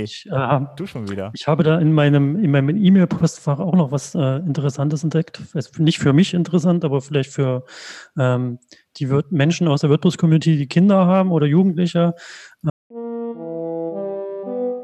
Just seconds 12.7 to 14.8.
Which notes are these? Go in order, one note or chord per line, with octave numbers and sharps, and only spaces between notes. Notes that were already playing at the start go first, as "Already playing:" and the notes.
A#3
E3
G3
B3